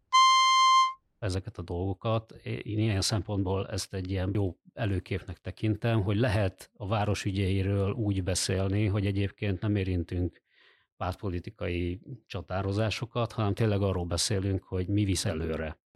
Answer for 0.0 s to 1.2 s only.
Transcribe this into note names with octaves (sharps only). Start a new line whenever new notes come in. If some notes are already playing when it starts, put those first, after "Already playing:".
C6